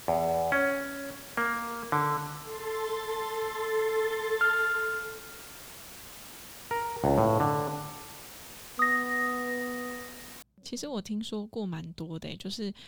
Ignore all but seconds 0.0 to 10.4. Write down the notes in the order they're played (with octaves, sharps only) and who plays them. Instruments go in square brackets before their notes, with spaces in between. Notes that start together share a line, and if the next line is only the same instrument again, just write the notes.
[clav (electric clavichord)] E2
C#4
A#3
D3
[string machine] A4 C6 A6
[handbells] F6
[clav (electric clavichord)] A#4
C#2
A2
D3
[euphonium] B3 [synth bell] D#6 A#6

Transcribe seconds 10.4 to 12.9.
其实我听说过蛮多的，就是